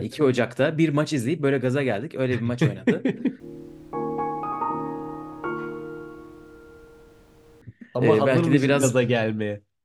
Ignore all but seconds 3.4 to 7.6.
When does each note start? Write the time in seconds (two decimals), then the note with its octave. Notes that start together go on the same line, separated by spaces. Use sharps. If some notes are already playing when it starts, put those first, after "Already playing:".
Already playing: D#3 A#3 C#4 F4
3.93 D#3 A#3 C#4 F4 G#5 C#6
4.18 G#5 C#6
4.43 D#6
4.52 C#6
4.61 A#5 D#6
4.68 D#3 A#3 C#4 F4
5.44 D#3 A#3 F4 C#6 F6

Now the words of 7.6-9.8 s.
Ama E, hazır belki de mısın biraz gaza gelmeye?